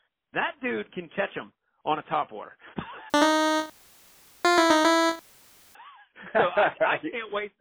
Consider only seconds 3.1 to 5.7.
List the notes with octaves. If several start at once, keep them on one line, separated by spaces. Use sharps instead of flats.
D4
D#4
F4
E4
D#4
E4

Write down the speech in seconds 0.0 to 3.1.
that dude can catch them on a top water.